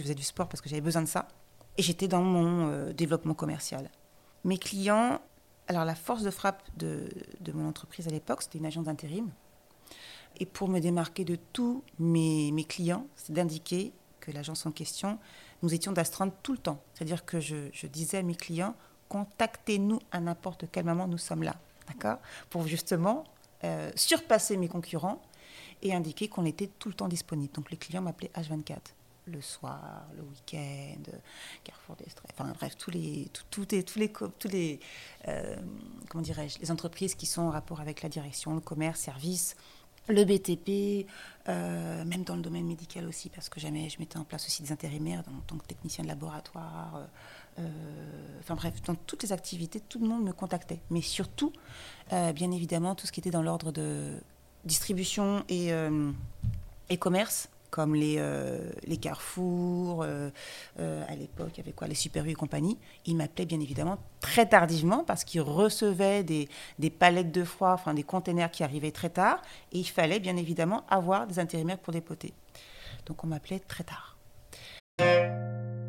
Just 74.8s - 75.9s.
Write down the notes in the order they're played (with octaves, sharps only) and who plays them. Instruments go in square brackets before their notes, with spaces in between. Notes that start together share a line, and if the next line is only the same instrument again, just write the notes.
[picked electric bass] A#2 G#3 C#4 [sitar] F3